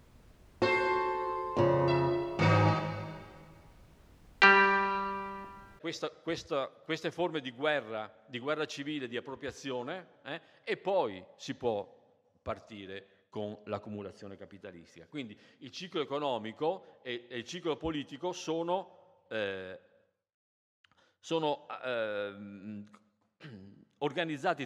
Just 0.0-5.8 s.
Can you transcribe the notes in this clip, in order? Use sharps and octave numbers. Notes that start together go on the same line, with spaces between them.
F#4 A4 C5
F2 C#3
E5
G#2 D#3 F#3 C#4 D#4
G3 G4